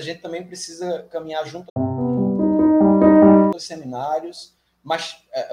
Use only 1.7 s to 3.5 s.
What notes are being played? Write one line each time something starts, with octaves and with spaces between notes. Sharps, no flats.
C3
B3
G3
D#4
D#4
G3
D#4
G3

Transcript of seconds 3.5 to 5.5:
aos seminários, mas é,